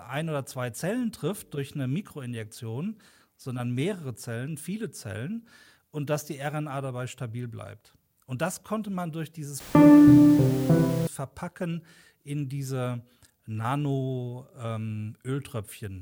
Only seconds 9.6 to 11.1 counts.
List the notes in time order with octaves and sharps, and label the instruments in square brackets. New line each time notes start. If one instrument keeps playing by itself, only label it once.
[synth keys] E3 D4
C3
C3
E3